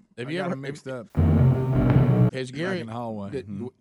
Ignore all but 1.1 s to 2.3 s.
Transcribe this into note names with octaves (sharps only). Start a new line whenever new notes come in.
F2 D#3 A3 A#3
C3
C3
G#1 G2 B2 D4
C3 D#3 E3 B3
B2 F#3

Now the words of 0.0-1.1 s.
Have I you got ever him mixed up?